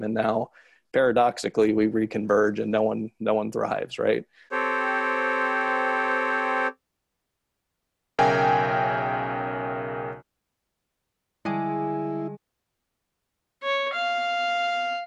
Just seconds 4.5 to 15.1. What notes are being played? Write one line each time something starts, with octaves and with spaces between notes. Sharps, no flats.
C4 G4 A4 C5 C#5
B1 C#3 A#4 E5 G5 G#5
D3 G3 G#3 E4 G#4
C#5
F5